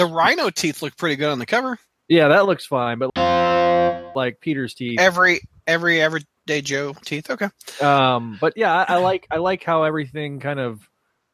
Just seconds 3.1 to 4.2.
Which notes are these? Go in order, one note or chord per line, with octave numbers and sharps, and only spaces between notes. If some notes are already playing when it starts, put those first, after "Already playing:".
C4 F4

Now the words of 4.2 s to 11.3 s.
like Peter's teeth. Every every everyday Joe teeth. Okay. Um, but yeah, I, I like I like how everything kind of.